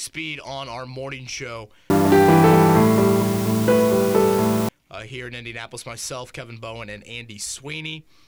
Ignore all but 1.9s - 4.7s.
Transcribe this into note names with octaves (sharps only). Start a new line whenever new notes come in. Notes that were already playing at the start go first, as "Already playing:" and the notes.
Already playing: G2 E3 G3 F4
G2
G4
E3
A4
G3
A2
G3
G3
A2
A2 B4
G3
G3 A4
A2